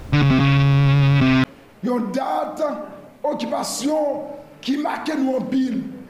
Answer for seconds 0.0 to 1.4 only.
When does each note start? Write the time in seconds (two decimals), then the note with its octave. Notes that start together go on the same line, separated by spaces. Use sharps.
0.13 D3
0.23 C#3
0.31 C3
0.40 C#3
1.21 C3